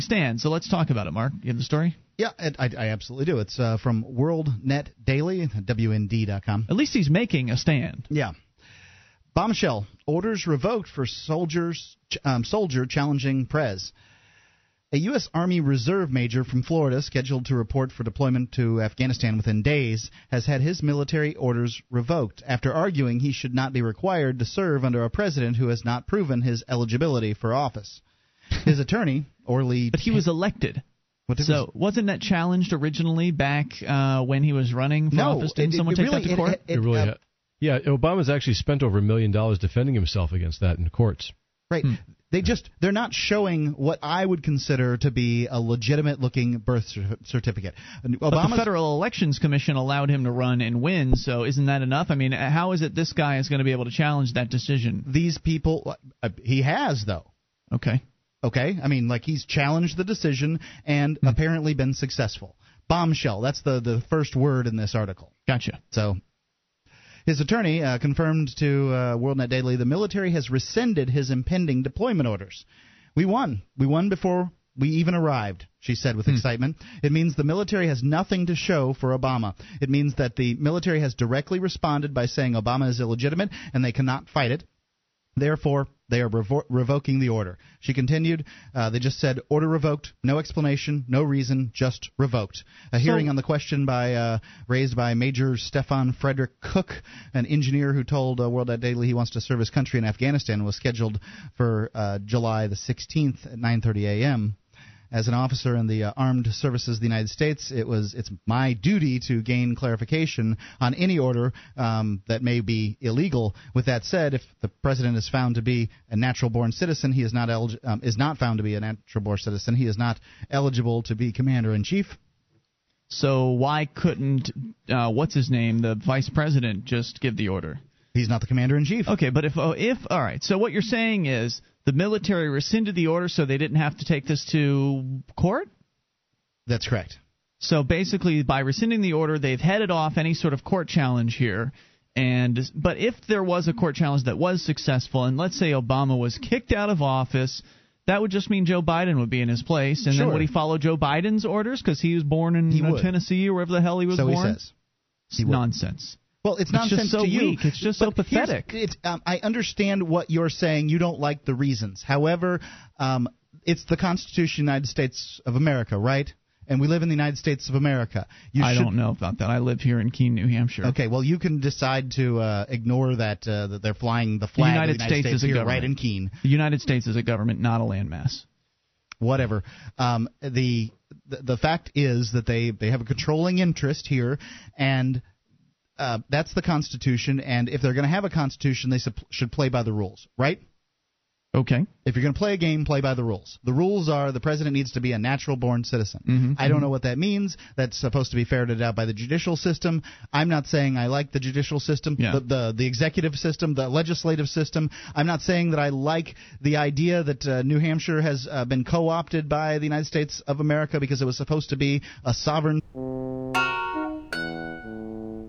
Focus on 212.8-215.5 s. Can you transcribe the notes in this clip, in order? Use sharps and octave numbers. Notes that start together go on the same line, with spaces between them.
C3
F#4 A#4
D#4
E2 F#5
A2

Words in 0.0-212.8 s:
stand. So let's talk about it. Mark, you have the story. Yeah, I, I absolutely do. It's uh, from WorldNet Daily, WND.com. At least he's making a stand. Yeah. Bombshell orders revoked for soldiers um, soldier challenging Prez. A U.S. Army Reserve major from Florida, scheduled to report for deployment to Afghanistan within days, has had his military orders revoked after arguing he should not be required to serve under a president who has not proven his eligibility for office. His attorney, Orly. But he was elected. so wasn't that challenged originally back uh, when he was running for No, office? Didn't it- someone it take really- that to court? it- it- really, uh, yeah, Obama's actually spent over a million dollars defending himself against that in courts. Right. They just they're not showing what I would consider to be a legitimate looking birth cer- certificate. But the Federal Elections Commission allowed him to run and win, so isn't that enough? I mean, how is it this guy is going to be able to challenge that decision? these people uh, he has though. Okay. Okay? I mean like he's challenged the decision and Hmm. apparently been successful. Bombshell. That's the the first word in this article. Gotcha. So his attorney uh, confirmed to uh, WorldNet Daily the military has rescinded his impending deployment orders. We won. We won before we even arrived, she said with excitement. It means the military has nothing to show for Obama. It means that the military has directly responded by saying Obama is illegitimate and they cannot fight it. Therefore, they are revo- revoking the order. She continued, uh, they just said, order revoked, no explanation, no reason, just revoked. A hearing on the question by uh, raised by Major Stefan Frederick Cook, an engineer who told uh, WorldNet Daily he wants to serve his country in Afghanistan, was scheduled for uh, July the 16th at 9.30 a.m. As an officer in the uh, Armed Services of the United States, it was it's my duty to gain clarification on any order um, that may be illegal. With that said, if the president is found to be a natural-born citizen, he is not elig- um, is not found to be a natural-born citizen. He is not eligible to be commander in chief. So why couldn't uh, what's his name, the vice president, just give the order? He's not the commander in chief. Okay, but if oh, if all right, so what you're saying is the military rescinded the order so they didn't have to take this to court. That's correct. So basically, by rescinding the order, they've headed off any sort of court challenge here. And but if there was a court challenge that was successful, and let's say Obama was kicked out of office, that would just mean Joe Biden would be in his place, and Sure. then would he follow Joe Biden's orders because he was born in He uh, would. Tennessee or wherever the hell he was so born? he says. It's nonsense. Well, it's It's nonsense just so to you. weak. It's just so pathetic. It's, um, I understand what you're saying. You don't like the reasons. However, um, it's the Constitution of the United States of America, right? And we live in the United States of America. You I should, don't know about that. I live here in Keene, New Hampshire. Okay, well, you can decide to uh, ignore that uh, that they're flying the The flag United, of the United States, States, is a here, government. right in Keene. The United States is a government, not a landmass. whatever. Um, the, the the fact is that they they have a controlling interest here, and uh, that's the Constitution. And if they're going to have a Constitution, they sup- should play by the rules, right? Okay. If you're going to play a game, play by the rules. The rules are the president needs to be a natural born citizen. Mhm. I don't know what that means. That's supposed to be ferreted out by the judicial system. I'm not saying I like the judicial system, Yeah. the, the the executive system, the legislative system. I'm not saying that I like the idea that uh, New Hampshire has uh, been co-opted by the United States of America because it was supposed to be a sovereign